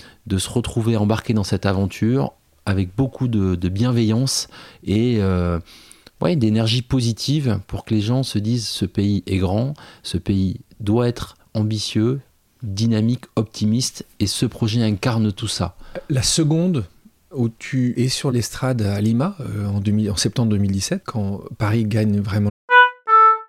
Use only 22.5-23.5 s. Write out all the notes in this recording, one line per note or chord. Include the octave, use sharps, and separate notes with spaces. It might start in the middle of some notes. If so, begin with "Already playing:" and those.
B4
A4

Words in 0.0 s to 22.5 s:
de se retrouver embarqué dans cette aventure avec beaucoup de, bienveillance et ouais, d'énergie positive pour que les gens se disent ce pays est grand, ce pays doit être ambitieux, dynamique, optimiste, et ce projet incarne tout ça. La seconde où tu es sur l'estrade à Lima euh, en, septembre 2017, quand Paris gagne vraiment